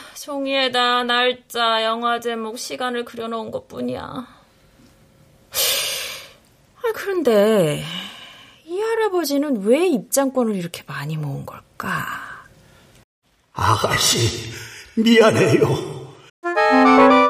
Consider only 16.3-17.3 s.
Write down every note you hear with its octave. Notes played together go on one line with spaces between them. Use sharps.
F4
A4 D#5 G#5
C4
A4 F#5 D6
A4 B4 C#5
B4 D5 D6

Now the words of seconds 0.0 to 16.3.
종이에다 날짜, 영화 제목, 시간을 그려놓은 것 뿐이야. 아, 그런데 이 할아버지는 왜 입장권을 이렇게 많이 모은 걸까? 아가씨, 미안해요.